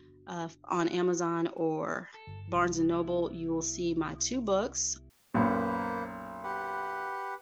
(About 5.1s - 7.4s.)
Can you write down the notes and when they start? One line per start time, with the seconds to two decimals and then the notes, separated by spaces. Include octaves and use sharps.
5.34 B1 F#2 A#2 A#3 B4 C5
6.44 G4 B4 F#5